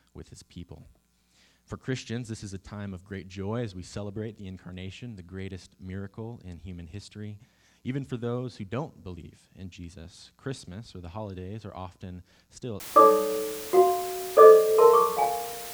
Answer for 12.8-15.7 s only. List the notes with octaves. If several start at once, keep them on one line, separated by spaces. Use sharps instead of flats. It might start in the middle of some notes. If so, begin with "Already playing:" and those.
D#4 A4 C#5 D5 D6 D#6
F#4 F5
A4 C5 D5 D#5 D6
A#4 E5 A5 C6
C#6 D6
F5 G#5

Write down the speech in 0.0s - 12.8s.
with his people. For Christians, this is a time of great joy as we celebrate the incarnation, the greatest miracle in human history. Even for those who don't believe in Jesus, Christmas or the holidays are often still